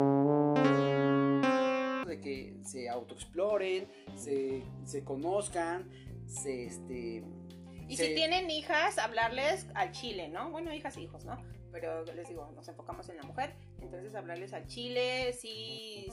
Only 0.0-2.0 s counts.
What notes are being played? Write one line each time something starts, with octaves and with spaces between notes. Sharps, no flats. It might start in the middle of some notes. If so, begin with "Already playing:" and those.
Already playing: C#3
D3
C4
C#3 C#4
C4